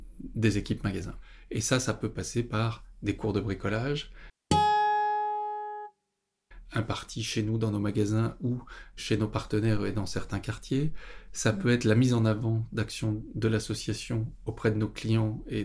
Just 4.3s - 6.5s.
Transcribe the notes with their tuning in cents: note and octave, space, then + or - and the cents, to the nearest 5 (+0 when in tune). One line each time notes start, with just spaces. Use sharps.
G#4 +20